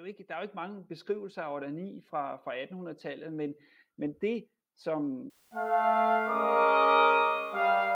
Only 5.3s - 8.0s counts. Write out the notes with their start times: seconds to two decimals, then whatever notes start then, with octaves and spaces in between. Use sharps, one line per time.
5.54 A3 F5
6.27 G#3 C#4 A#4 D#5 D6 D#6
7.53 G3 F5